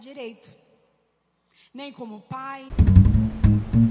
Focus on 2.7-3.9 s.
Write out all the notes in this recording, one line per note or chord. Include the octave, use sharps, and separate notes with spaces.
F2
F#2
G2
G#2
A2
G#2
A#2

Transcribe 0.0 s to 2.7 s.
direito. Nem como pai,